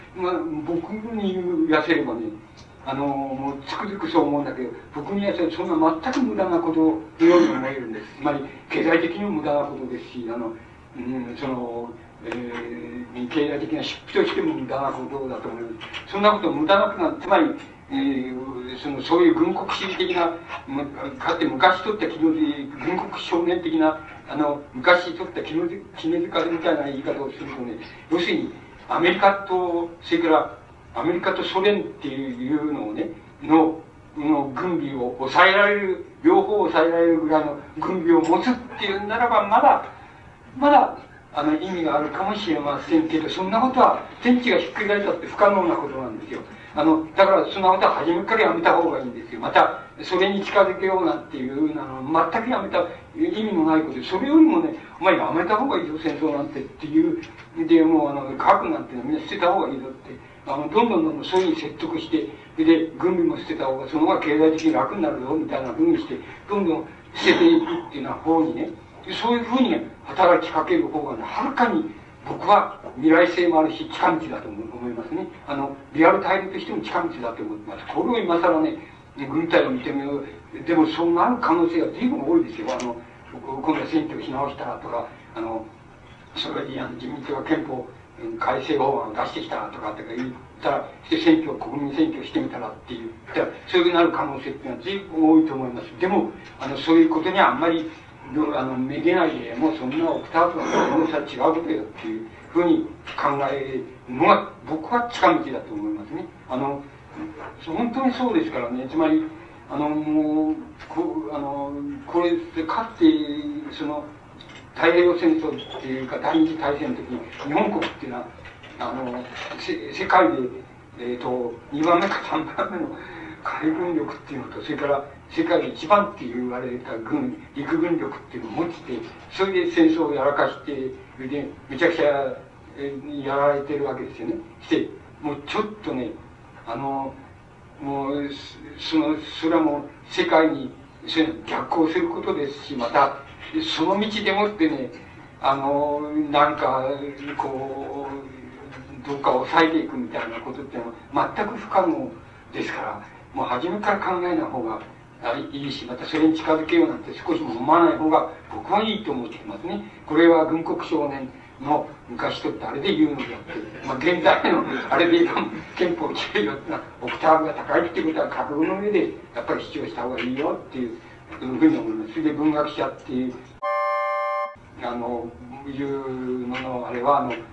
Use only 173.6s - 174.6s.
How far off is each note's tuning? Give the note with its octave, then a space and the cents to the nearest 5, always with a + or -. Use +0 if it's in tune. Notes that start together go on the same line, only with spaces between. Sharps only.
D5 +0 G5 +0 C6 +20